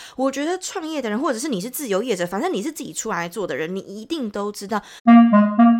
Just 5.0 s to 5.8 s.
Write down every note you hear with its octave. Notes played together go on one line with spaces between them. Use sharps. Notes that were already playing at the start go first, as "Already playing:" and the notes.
A#3
G#3
A#3